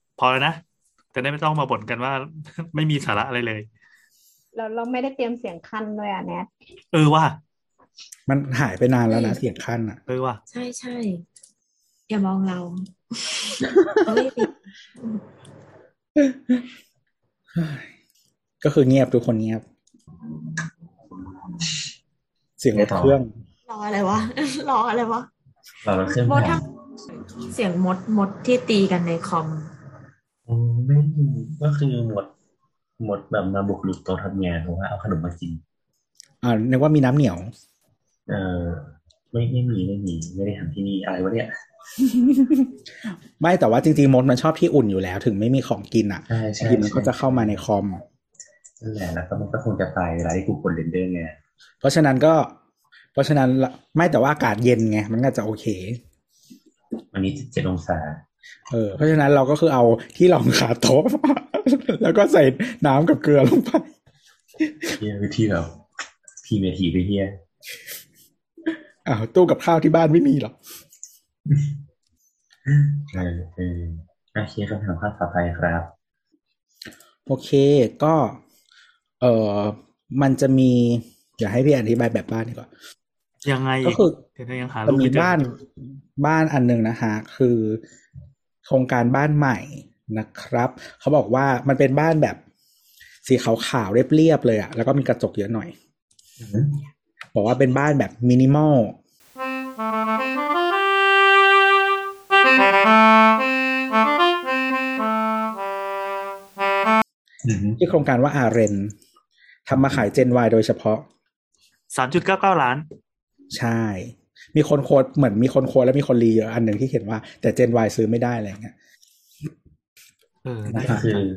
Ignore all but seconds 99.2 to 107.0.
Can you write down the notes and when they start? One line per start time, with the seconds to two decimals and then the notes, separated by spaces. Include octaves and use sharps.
99.38 C4
99.78 A3
99.91 A3
100.05 A3
100.18 C4
100.36 D4
100.48 D4
100.54 F4
100.71 G4
102.32 G4
102.45 C4
102.59 G3
102.72 G3
102.85 A3
103.39 C4
103.92 A3
104.05 D4
104.19 F4
104.45 C4
104.72 C4
104.99 A3
105.52 G3
106.58 G3
106.85 A3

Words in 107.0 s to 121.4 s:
อืมที่โครงการว่าอาเรน ทำมาขายเจน Y โดยเฉพาะ สามจุดเก้าเก้าล้านใช่ มีคนโคดเหมือนมีคนโคดแล้วมีคนรีเยอะอันหนึ่งที่เขียนว่าแต่เจน Y ซื้อไม่ได้อะไรอย่างเงี้ย เออนะก็คือ